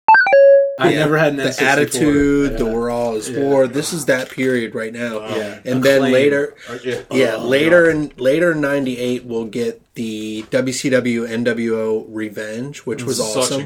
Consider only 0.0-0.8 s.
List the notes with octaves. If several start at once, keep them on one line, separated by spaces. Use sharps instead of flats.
A5
G6
F#6
G5
C#5